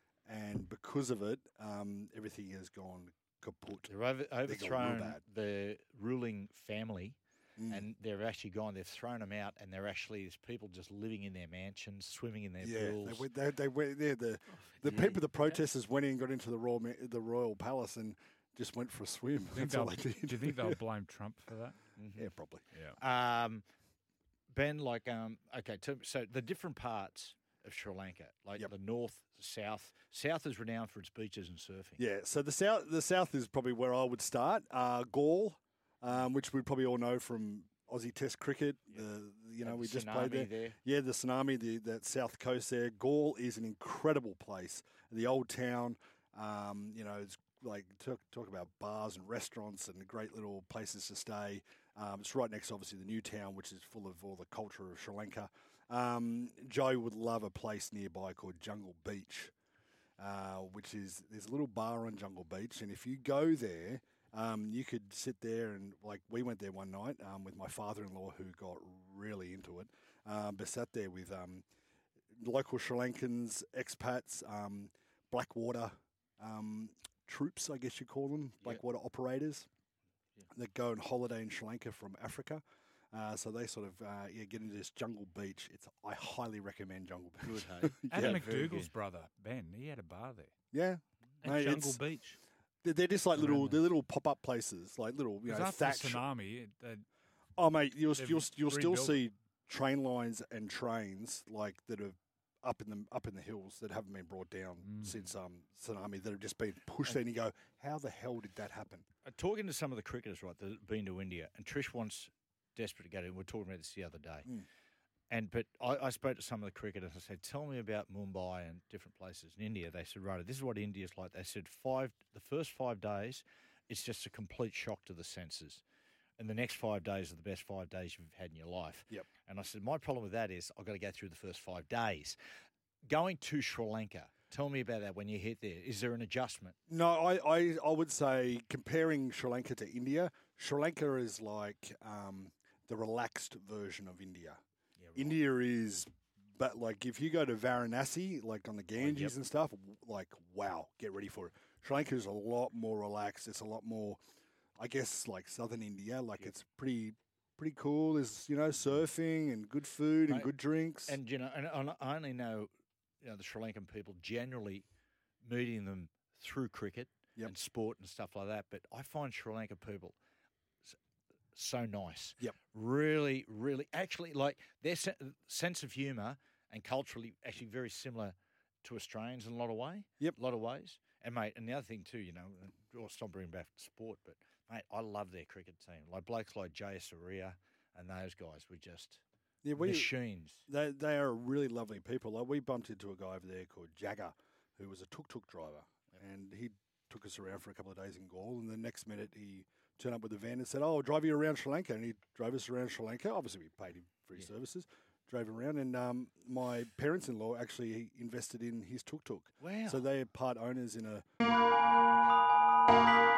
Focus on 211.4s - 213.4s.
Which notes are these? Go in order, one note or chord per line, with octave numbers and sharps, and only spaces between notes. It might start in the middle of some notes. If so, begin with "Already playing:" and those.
Already playing: A#3
B5 F#6
G#5
B5 F#6
G#5
B5 D#6
G#5
B5 D#6
A#3 A#5
D#6 F#6 B6 F#7